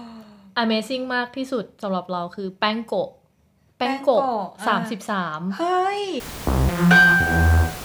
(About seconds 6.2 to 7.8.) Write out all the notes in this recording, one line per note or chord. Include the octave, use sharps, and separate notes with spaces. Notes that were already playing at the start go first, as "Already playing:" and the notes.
C2
F3
F#5 G5
E2